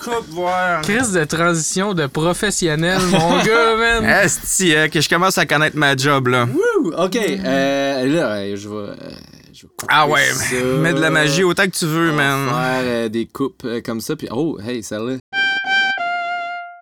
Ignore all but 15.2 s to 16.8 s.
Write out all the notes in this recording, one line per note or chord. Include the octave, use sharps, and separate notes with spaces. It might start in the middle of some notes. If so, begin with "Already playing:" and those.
G5
G5
F5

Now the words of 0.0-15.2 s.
Coupe, voir. Crise de transition de professionnel, mon gars, man! Esti, hein, que je commence à connaître ma job, là. Wouh! Ok, euh, là, euh, je vais. euh, je vais couper Ah ouais, ça. mets de la magie autant que tu veux, On man. faire euh, des coupes euh, comme ça, puis oh, hey, celle-là.